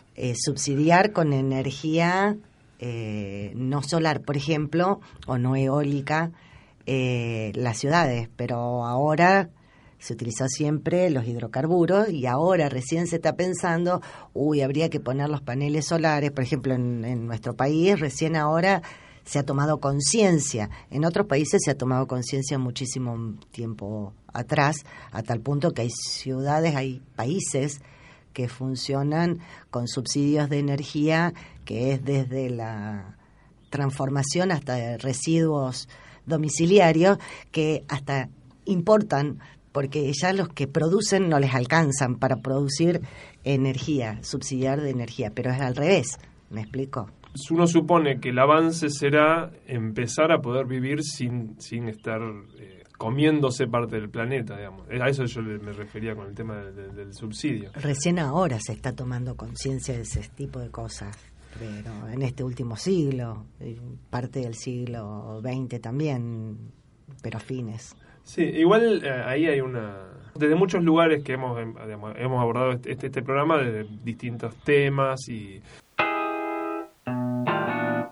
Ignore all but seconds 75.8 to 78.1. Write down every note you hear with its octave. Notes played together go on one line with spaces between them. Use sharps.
E4 G4 G#4 B4 D#5
B2
A2 D#3 G3 F4 G4
A#2 E3 B3 D4 F#4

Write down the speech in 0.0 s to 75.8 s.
subsidiar con energía no solar, por ejemplo, o no eólica, las ciudades. Pero ahora se utilizó siempre los hidrocarburos y ahora recién se está pensando, uy, habría que poner los paneles solares, por ejemplo, en, nuestro país recién ahora se ha tomado conciencia, en otros países se ha tomado conciencia muchísimo tiempo atrás, a tal punto que hay ciudades, hay países que funcionan con subsidios de energía, que es desde la transformación hasta residuos domiciliarios, que hasta importan porque ya los que producen no les alcanzan para producir energía, subsidiar de energía, pero es al revés, ¿me explico? Uno supone que el avance será empezar a poder vivir sin, sin estar eh, comiéndose parte del planeta, digamos. A eso yo me refería con el tema del subsidio. Recién ahora se está tomando conciencia de ese tipo de cosas, pero en este último siglo, parte del siglo XX también, pero fines. Sí, igual eh, ahí hay una... Desde muchos lugares que hemos, em, hemos abordado este, este, este, programa, de distintos temas, y,